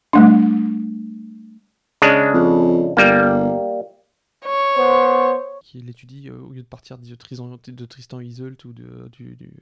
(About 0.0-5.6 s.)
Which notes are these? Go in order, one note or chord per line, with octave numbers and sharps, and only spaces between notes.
G3 A3 D4
C#3 G#3 D4
F2
G1 G3 A#3
C#5
B3 C5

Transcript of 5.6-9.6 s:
qui l'étudient au lieu de partir de Tristan, de Tristan Isolde ou de, du, du-